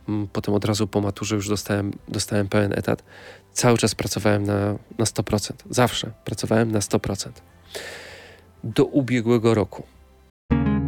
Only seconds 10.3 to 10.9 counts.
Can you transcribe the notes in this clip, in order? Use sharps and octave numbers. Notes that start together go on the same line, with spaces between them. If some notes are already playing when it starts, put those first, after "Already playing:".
D#2 C#3 A#3
G#3